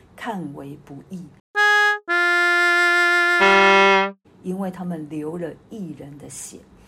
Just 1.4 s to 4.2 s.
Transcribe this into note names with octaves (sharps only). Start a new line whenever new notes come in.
G#4
F4
G3